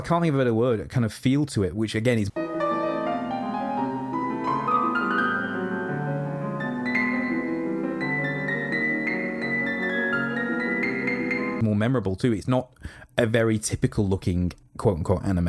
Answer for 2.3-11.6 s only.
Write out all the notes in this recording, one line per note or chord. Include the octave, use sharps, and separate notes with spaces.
E3 D#5
E3
D5
A3
D#5
C4
B2 F5
B2
G5
G#3
G#5
C#4
C3 A#5
C3
E3 B5
A3
B5
C#3 C6
B3 D#6
D6
E3
F6
G3
F#6
A2 G6
C4
F#3
A3
D3
C#4
F3
G#3
B2 A6
B2
B6
G#3 C7
C4
E3
E3
G3
C4
D3 B6
C#4
A6
G3
A#6
A#3
D#3 B6
C#4
F#3 C7
A#3
C#3 B6
C#4
A6
F#3 A6
G#6
A#3
C#3 F6
B3
A#6
E3
B6
G3
C3 C7
B3
C7
E3
C7
G#3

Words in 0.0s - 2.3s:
I can't think of a better word kind of feel to it which again is